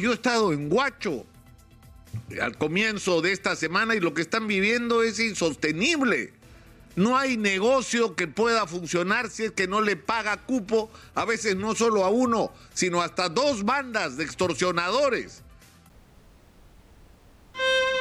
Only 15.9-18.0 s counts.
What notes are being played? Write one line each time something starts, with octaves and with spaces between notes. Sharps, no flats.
C5